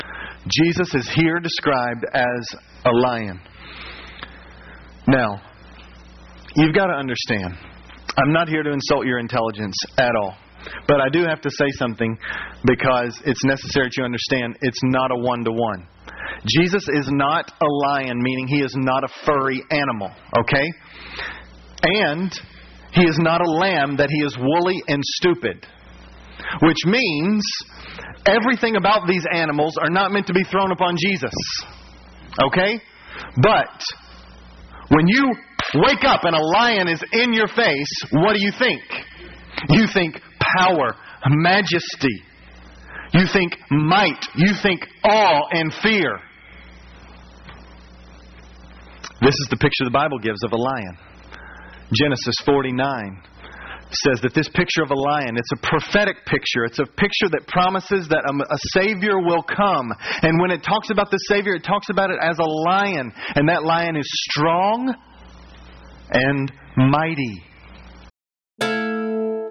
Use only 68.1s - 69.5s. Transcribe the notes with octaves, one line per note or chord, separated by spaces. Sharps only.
A3 E4 A4 F5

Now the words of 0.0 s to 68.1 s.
Jesus is here described as a lion. Now, you've got to understand, I'm not here to insult your intelligence at all. But I do have to say something because it's necessary to understand it's not a one to one. Jesus is not a lion, meaning he is not a furry animal, okay? And he is not a lamb that he is woolly and stupid. Which means everything about these animals are not meant to be thrown upon Jesus. Okay? But when you wake up and a lion is in your face, what do you think? You think power, majesty. You think might. You think awe and fear. This is the picture the Bible gives of a lion. Genesis 49 says that this picture of a lion, it's a prophetic picture. It's a picture that promises that a, a, Savior will come. And when it talks about the Savior, it talks about it as a lion. And that lion is strong and mighty.